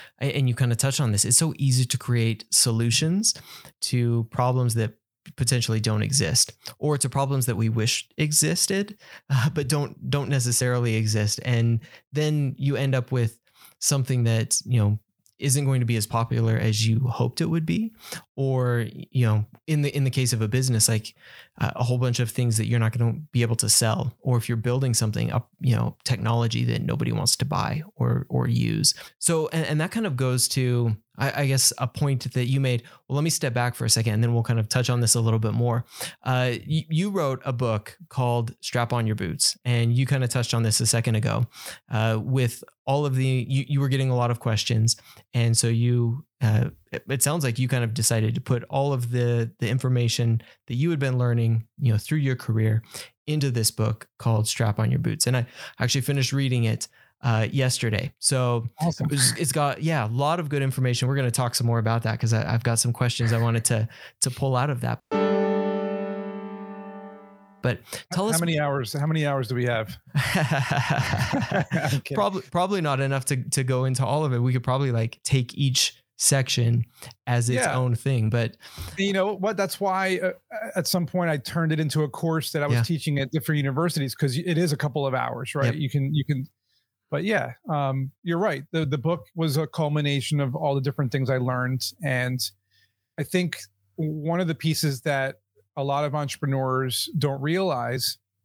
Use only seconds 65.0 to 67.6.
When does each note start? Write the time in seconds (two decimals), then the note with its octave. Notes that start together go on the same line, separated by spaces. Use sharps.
65.11 G3 G#3 D4 A4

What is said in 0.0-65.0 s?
and you kind of touch on this. It's so easy to create solutions to problems that potentially don't exist, or to problems that we wish existed, uh, but don't don't necessarily exist, and then you end up with something that you know isn't going to be as popular as you hoped it would be? Or you know in the in the case of a business like uh, a whole bunch of things that you're not going to be able to sell or if you're building something up you know technology that nobody wants to buy or or use. So and, and that kind of goes to I, I, guess a point that you made. Well let me step back for a second and then we'll kind of touch on this a little bit more. Uh, you, you, wrote a book called strap on your boots and you kind of touched on this a second ago uh, with all of the you, you were getting a lot of questions. And so you uh, it sounds like you kind of decided to put all of the the information that you had been learning you know through your career into this book called strap on your boots. And i actually finished reading it uh, yesterday. So awesome. it's, it's got yeah a lot of good information. We're going to talk some more about that because I've got some questions I wanted to to pull out of that.